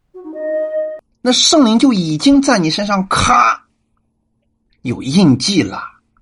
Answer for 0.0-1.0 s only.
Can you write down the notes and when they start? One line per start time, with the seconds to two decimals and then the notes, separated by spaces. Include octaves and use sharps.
0.14 F#4
0.24 D#4
0.34 D#5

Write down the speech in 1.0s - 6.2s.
那圣灵就已经在你身上咔有印记了，